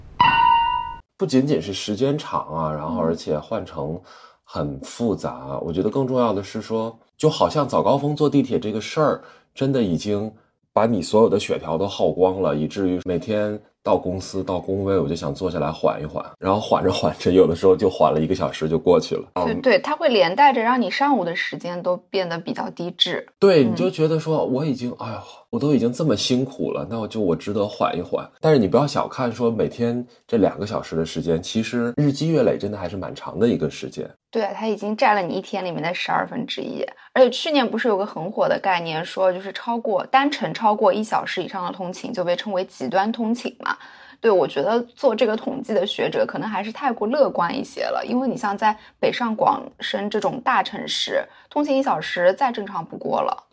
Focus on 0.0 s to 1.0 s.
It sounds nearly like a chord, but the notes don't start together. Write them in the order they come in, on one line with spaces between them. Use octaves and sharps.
B5 A#5 F#6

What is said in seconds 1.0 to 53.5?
不仅仅是时间长啊，然后而且换乘很复杂。我觉得更重要的是说，就好像早高峰坐地铁这个事儿，真的已经。把你所有的血条都耗光了，以至于每天到公司到工位，我就想坐下来缓一缓，然后缓着缓着，有的时候就缓了一个小时就过去了。对对，它会连带着让你上午的时间都变得比较低质。对，你就觉得说我已经，哎呦，我都已经这么辛苦了，那我就我值得缓一缓。但是你不要小看说每天这两个小时的时间，其实日积月累，真的还是蛮长的一个时间。对，它已经占了你一天里面的十二分之一。而且去年不是有个很火的概念，说就是超过单程超过一小时以上的通勤就被称为极端通勤嘛？对我觉得做这个统计的学者可能还是太过乐观一些了，因为你像在北上广深这种大城市，通勤一小时再正常不过了。